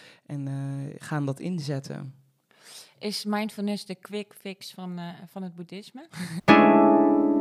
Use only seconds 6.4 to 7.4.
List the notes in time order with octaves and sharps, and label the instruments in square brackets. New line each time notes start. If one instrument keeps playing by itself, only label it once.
[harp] G#3 A3 C#4 D4 E4 G#4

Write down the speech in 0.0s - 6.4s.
en uh, gaan dat inzetten. Is mindfulness de quick fix van, uh, van het boeddhisme?